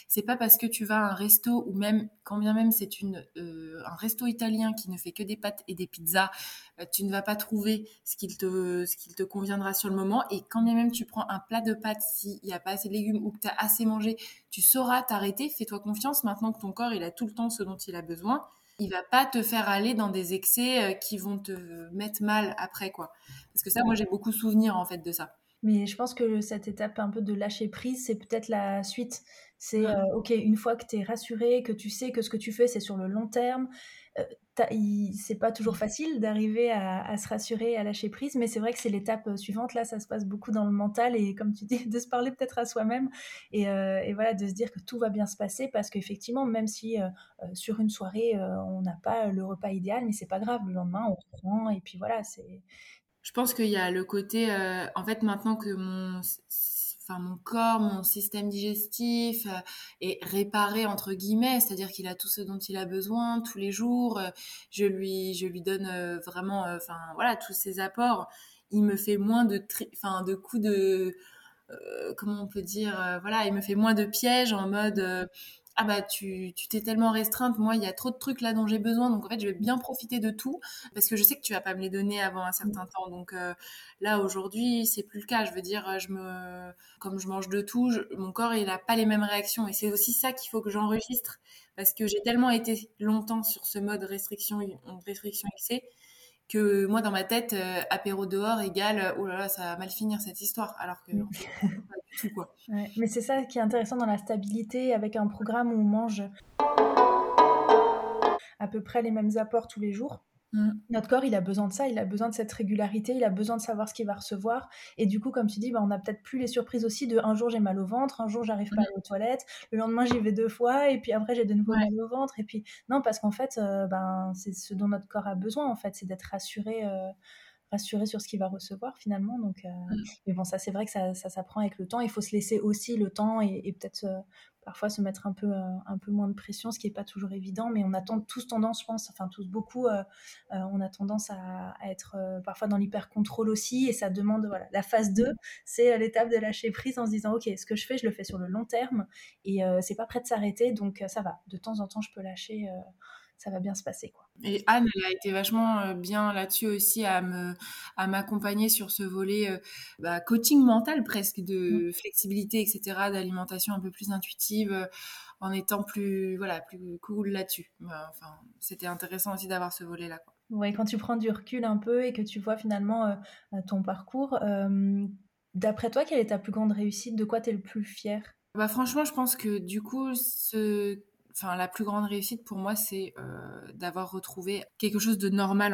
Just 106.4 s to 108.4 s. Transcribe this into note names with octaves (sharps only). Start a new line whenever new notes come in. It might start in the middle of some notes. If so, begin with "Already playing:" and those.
D4
A3 C#4
F#4 B4
D3 D#4 B5
A3 A#4 G5
G#3 F4